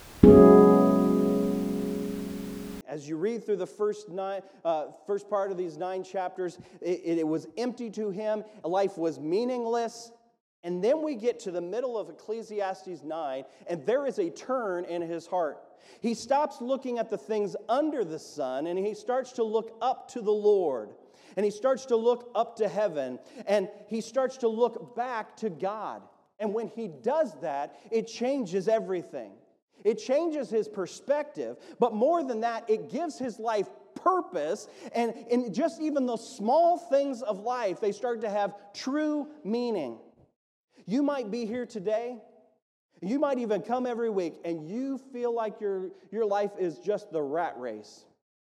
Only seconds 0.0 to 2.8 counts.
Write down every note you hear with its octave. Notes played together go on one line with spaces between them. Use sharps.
F#3 G#3 B3 C#4 E4 G#4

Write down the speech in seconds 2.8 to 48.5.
As you read through the first, nine, uh, first part of these nine chapters, it, it was empty to him. Life was meaningless. And then we get to the middle of Ecclesiastes 9, and there is a turn in his heart. He stops looking at the things under the sun and he starts to look up to the Lord. And he starts to look up to heaven and he starts to look back to God. And when he does that, it changes everything. It changes his perspective, but more than that, it gives his life purpose. And in just even the small things of life, they start to have true meaning. You might be here today. You might even come every week and you feel like your, your life is just the rat race.